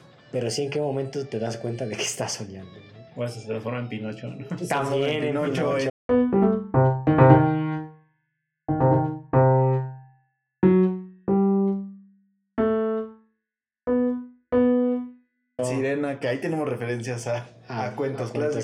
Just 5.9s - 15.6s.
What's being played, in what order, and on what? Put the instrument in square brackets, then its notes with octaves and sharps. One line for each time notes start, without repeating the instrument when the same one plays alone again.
[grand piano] B3
G3
A3
C3
D#3
C3
D#3
D#3
C3
D#3
C3
F#3
G3
A3
B3
B3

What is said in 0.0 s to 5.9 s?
Pero sí, ¿en qué momento te das cuenta de que estás soñando? ¿no? Bueno, se transforma en Pinocho, ¿no? También en Pinocho, Pinocho.